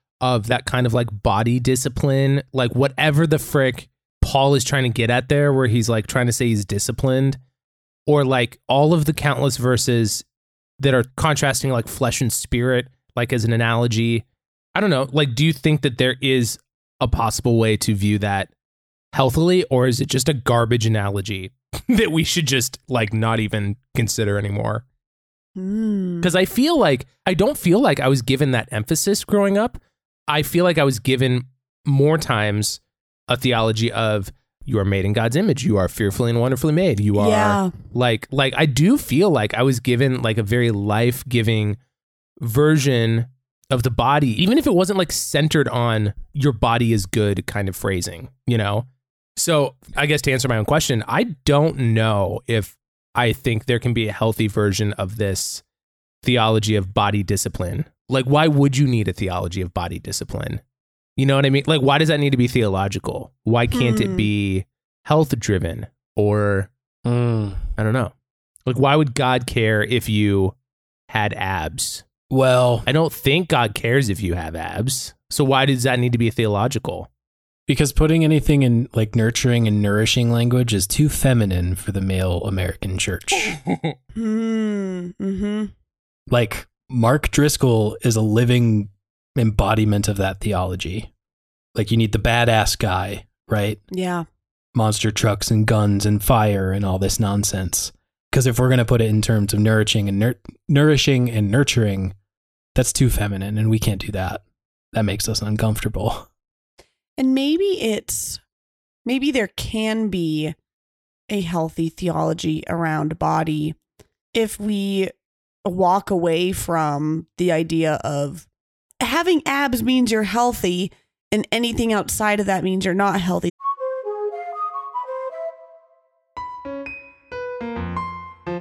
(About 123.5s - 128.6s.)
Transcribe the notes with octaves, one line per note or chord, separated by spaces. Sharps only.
C#6
C5
G#4
F5
D#6
C#6
B5
C5
E5
B5
C#4
D#7
B4
A#3
F2
C6
F3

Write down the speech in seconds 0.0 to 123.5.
of that kind of like body discipline, like whatever the frick Paul is trying to get at there, where he's like trying to say he's disciplined, or like all of the countless verses that are contrasting like flesh and spirit like as an analogy? I don't know. Like, do you think that there is a possible way to view that healthily, or is it just a garbage analogy that we should just like not even consider anymore? Hmm. Because I feel like I don't feel like I was given that emphasis growing up. I feel like I was given more times a theology of you are made in God's image, you are fearfully and wonderfully made, you are Yeah. like like I do feel like I was given like a very life giving version of the body, even if it wasn't like centered on your body is good kind of phrasing, you know? So I guess to answer my own question, I don't know if I think there can be a healthy version of this theology of body discipline. Like, why would you need a theology of body discipline? You know what I mean? Like, why does that need to be theological? Why can't it Hmm. be health driven or Mm. I don't know. Like, why would God care if you had abs? Well, I don't think God cares if you have abs. So why does that need to be theological? because putting anything in like nurturing and nourishing language is too feminine for the male American church. Hmm. Mm-hmm. like Mark Driscoll is a living embodiment of that theology. Like you need the badass guy, right? Yeah. Monster trucks and guns and fire and all this nonsense. Because if we're going to put it in terms of nourishing and nur- nourishing and nurturing, that's too feminine, and we can't do that. That makes us uncomfortable. And maybe it's maybe there can be a healthy theology around body if we walk away from the idea of having abs means you're healthy and anything outside of that means you're not healthy.